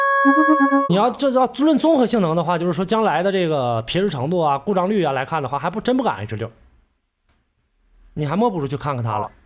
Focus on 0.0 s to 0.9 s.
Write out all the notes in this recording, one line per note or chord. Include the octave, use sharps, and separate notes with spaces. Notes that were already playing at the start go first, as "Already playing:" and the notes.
Already playing: C#5
C#4
D#4
D#4
C#4
C#4 C#5